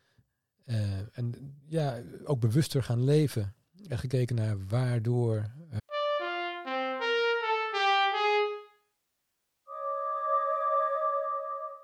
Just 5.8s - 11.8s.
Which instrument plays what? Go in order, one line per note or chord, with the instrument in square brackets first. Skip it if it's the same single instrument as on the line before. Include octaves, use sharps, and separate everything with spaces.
[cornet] D5
F4
C4
A#4
A4
G4
G#4
[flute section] C#5 D#5 D6 D#6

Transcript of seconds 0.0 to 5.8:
Eh, en ja, ook bewuster gaan leven. En gekeken naar waardoor